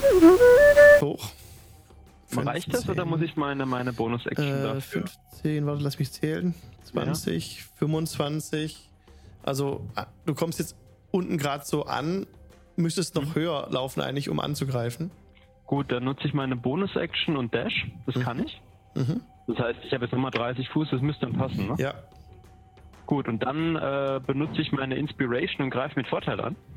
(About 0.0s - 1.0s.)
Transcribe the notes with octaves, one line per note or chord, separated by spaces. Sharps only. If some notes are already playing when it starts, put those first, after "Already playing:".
C#5
F#4
E4
F#4
B4
D5
D5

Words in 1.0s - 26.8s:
hoch. Reicht das oder muss ich meine, meine Bonus-Action Äh, dafür? 15, warte, lass mich zählen. 20, 25. Also, ah, du kommst jetzt unten gerade so an, müsstest Mhm. noch höher laufen eigentlich, um anzugreifen. Gut, dann nutze ich meine Bonus-Action und Dash. Das kann ich. Mhm. Das heißt, ich habe jetzt nochmal 30 Fuß, das müsste dann passen, ne? Ja, Gut, und dann äh, benutze ich meine Inspiration und greife mit Vorteil an.